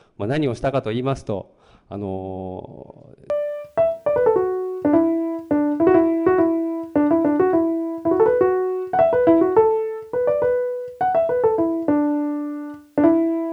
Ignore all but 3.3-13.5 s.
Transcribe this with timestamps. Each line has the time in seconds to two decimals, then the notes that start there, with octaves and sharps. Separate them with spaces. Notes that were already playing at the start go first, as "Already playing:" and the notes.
Already playing: D5
3.77 E5
4.06 D5
4.16 B4
4.26 A4
4.36 F#4
4.85 D4
4.93 E4
5.51 D4
5.80 E4
5.87 F#4
5.94 E4
6.26 F#4
6.38 E4
6.96 D4
7.11 E4
7.25 D4
7.39 F#4
7.53 E4
8.05 E4
8.11 F#4
8.20 A4
8.26 B4
8.41 F#4
8.93 F#5
8.99 E5
9.13 B4
9.27 E4
9.41 F#4
9.56 A4
10.13 B4
10.27 D5
10.42 B4
11.01 F#5
11.15 E5
11.29 B4
11.44 A4
11.58 E4
11.88 D4
12.98 D4
13.04 E4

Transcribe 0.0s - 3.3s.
まあ、何をしたかと言いますと、あの、